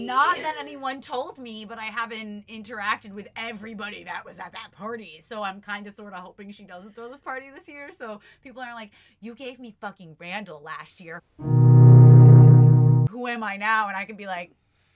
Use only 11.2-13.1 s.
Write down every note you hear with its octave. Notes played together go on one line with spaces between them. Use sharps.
B2 D#3